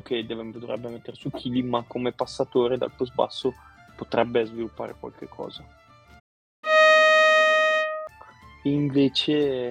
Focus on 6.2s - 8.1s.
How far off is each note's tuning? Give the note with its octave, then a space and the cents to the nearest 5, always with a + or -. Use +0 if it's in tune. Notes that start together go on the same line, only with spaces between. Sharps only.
D#5 +5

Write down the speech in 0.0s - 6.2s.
che dovrebbe mettere su chili, ma come passatore dal post basso potrebbe sviluppare qualche cosa.